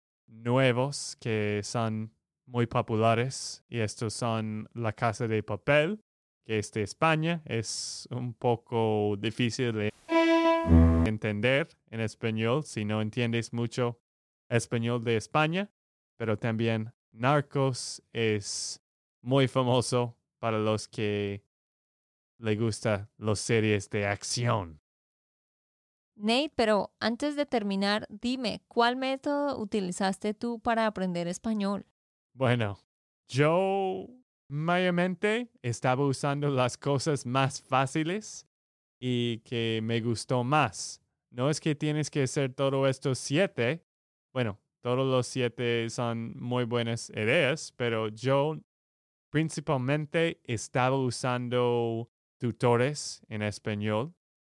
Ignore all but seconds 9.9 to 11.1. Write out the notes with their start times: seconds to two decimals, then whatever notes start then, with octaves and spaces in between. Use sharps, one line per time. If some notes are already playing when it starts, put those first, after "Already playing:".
10.13 E4
10.67 E2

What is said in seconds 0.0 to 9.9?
nuevos que son muy populares y estos son La Casa de Papel, que es de España. Es un poco difícil de